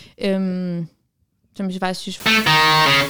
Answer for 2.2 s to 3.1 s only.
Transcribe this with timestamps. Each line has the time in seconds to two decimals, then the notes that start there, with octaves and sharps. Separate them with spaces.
2.27 A3
2.47 D#3
2.86 C#3